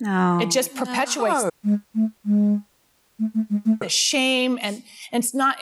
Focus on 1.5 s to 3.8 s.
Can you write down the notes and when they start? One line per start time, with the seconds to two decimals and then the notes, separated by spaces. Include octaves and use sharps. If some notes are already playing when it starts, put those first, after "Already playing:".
1.64 G#3
1.95 A3
2.26 G#3
3.19 A3
3.35 A3
3.50 G#3
3.66 A3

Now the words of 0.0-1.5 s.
No. It just perpetuates No.